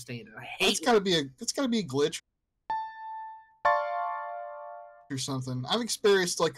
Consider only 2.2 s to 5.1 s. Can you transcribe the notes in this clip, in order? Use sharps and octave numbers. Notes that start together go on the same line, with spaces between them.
A5
D5 F5 A5 C6 C#6 A6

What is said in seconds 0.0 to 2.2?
stand it. I hate That's gotta be a that's gotta be a glitch